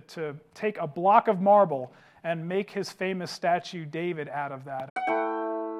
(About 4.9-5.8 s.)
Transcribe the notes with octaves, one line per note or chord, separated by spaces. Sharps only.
F#5
A3 E4 G5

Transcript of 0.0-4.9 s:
to take a block of marble and make his famous statue David out of that.